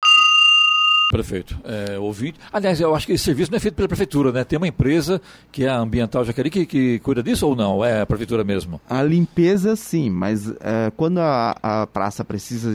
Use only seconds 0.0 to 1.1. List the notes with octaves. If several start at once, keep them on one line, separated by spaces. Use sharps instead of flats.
D#6 F7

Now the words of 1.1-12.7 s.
prefeito. É, ouvinte. Aliás, eu acho que esse serviço não é feito pela prefeitura, né? Tem uma empresa que é a Ambiental Jacareí que, que cuida disso ou não? É a prefeitura mesmo? A limpeza, sim, mas é, quando a, a praça precisa